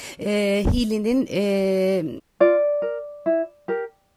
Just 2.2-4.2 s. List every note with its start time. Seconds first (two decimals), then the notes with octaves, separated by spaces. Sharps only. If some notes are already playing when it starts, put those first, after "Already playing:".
2.40 F4 D5
2.82 A#4
3.26 E4
3.68 G4 A#4